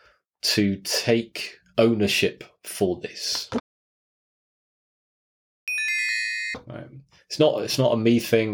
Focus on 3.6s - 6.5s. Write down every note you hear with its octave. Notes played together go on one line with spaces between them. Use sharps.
D#7
A6
C7
B6
A#6